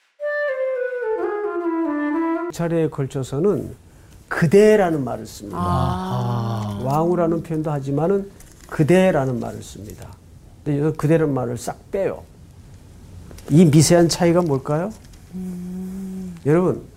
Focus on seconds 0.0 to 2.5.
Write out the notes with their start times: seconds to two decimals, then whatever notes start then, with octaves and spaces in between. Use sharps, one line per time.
0.21 D5
0.49 C5
0.76 B4
1.03 A4
1.17 F4
1.23 G#4
1.44 F4
1.60 F4
1.65 E4
1.85 D4
2.12 E4
2.35 F4